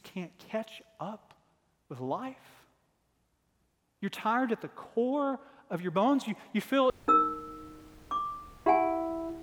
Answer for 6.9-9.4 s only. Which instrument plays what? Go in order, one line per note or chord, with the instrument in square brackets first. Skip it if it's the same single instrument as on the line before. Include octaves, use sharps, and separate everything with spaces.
[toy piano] D#4 A#4 E6
D6
[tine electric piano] E4 [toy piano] G4 F#5 G#5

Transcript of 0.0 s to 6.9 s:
can't catch up with life. You're tired at the core of your bones. You, you feel